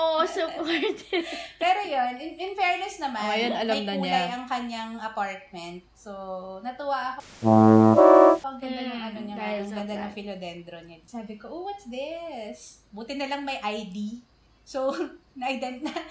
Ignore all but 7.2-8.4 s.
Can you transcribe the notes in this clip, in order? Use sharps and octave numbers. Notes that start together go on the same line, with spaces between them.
A2
D#4 E4 F#4 C#5 D5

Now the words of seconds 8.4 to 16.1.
Ang ganda ng Mm, ano niya, ang ganda ng philodendron niya. Sabi ko, oh, what's this? Buti na lang may ID. So, na-ident na,